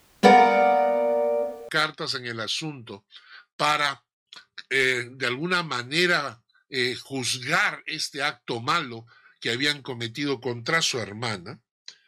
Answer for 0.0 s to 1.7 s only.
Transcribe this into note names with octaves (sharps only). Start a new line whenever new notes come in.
A#3 B3 A#4 D5 F#5